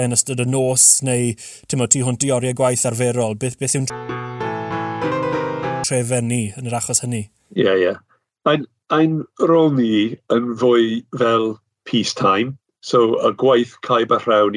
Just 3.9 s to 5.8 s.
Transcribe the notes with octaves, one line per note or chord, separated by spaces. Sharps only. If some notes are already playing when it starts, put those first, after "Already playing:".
Already playing: B2 A4
B2
A2 E3 A4
A2 E3
C3 D#3 B4
C5
B4
C3 D#3 A#4
C3 E3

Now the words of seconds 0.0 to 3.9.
yn ystod y nos, neu tymo, tu hwnt i oriau gwaith arferol? Beth, beth yw'n